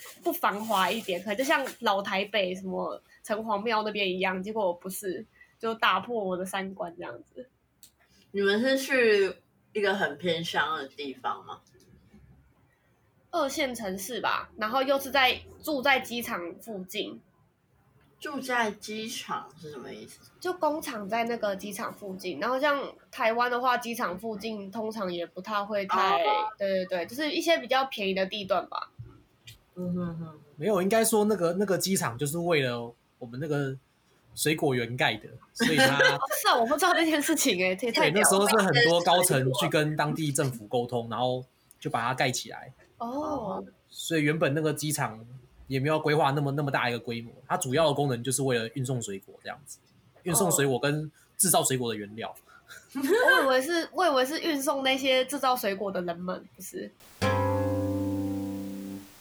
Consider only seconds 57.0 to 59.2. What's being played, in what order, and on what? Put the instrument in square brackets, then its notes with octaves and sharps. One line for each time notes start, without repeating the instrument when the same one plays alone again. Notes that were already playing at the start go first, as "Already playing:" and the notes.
[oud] G2 C4 C#4